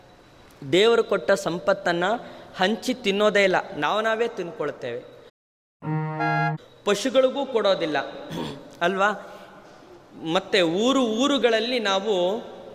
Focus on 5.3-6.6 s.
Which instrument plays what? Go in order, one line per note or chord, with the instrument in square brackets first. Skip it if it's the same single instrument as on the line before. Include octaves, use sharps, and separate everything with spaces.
[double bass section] D#3
[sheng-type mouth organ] F5 G#5